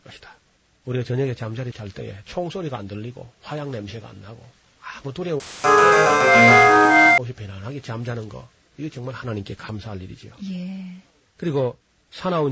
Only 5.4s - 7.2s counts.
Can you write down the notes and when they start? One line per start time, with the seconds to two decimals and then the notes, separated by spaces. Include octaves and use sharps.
5.64 D3 G#4
5.78 E3
5.85 C5
5.92 D#3
6.06 D3 C5
6.21 C3
6.27 F5
6.34 A#2
6.48 B2 G#4
6.69 D#4
6.90 F5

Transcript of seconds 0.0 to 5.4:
것이다. 우리가 저녁에 잠자리 잘 때에 총소리가 안 들리고 화약 냄새가 안 나고 아무 두려움